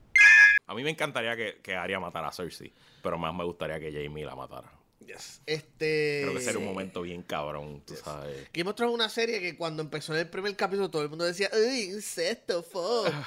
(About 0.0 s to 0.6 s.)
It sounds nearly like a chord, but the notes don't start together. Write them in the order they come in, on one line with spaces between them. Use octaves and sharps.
C7 G#6 D#7 D7 A6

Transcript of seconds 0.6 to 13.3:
A mí me encantaría que, que Arya matara a Cersei, pero más me gustaría que Jamie la matara. Yes. Este. Creo que sería un momento bien cabrón, tú sabes. Game of Thrones es una serie que cuando empezó en el primer capítulo todo el mundo decía, ¡Uy, incesto, fuck!